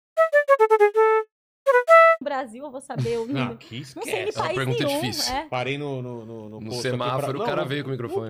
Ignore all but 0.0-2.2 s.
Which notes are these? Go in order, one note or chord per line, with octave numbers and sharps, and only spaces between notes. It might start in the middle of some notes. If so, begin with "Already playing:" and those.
E5
D5
C#5
A4
A4
G#4
A4
C#5
B4
E5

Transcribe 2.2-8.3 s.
Brasil, eu vou saber o Não, número. que Não sei em esquece. É uma país pergunta nenhum. difícil. É. Parei no, no, no, no No posto semáforo, pra- o cara Não, veio com o microfone.